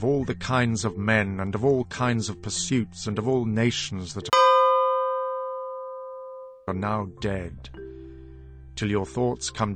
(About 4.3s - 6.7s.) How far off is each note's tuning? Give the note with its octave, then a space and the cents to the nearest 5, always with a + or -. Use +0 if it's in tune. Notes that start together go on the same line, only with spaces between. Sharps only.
C5 +0 B5 +35 D#6 -35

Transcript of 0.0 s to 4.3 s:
all the kinds of men and of all kinds of pursuits and of all nations that